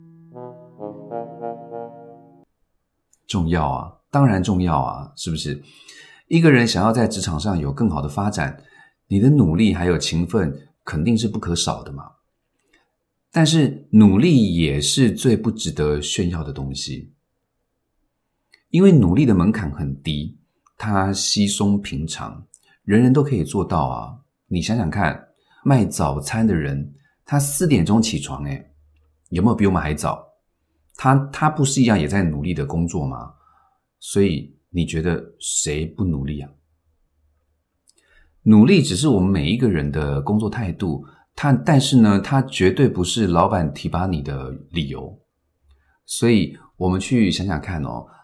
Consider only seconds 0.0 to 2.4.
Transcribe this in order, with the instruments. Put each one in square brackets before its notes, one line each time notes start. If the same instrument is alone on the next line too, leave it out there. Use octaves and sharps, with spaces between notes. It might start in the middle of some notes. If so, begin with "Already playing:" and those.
Already playing: [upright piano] E3
[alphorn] B2
[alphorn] G#2 [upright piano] C#3 E3
[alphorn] A#2
A#2
A#2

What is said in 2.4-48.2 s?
重要啊，当然重要啊，是不是？一个人想要在职场上有更好的发展，你的努力还有勤奋肯定是不可少的嘛。但是努力也是最不值得炫耀的东西，因为努力的门槛很低，它稀松平常，人人都可以做到啊！你想想看，卖早餐的人，他四点钟起床，诶有没有比我们还早？他他不是一样也在努力的工作吗？所以你觉得谁不努力啊？努力只是我们每一个人的工作态度。他但是呢，他绝对不是老板提拔你的理由，所以我们去想想看哦，